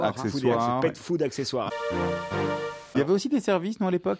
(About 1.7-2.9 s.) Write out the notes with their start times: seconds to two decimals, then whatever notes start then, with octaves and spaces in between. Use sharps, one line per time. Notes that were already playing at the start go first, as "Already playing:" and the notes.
Already playing: A#4 D5
1.90 F2 D3 F3
2.30 G2 D3 F3 A#4 D5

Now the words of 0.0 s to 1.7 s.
accessoires. Pet food accessoires.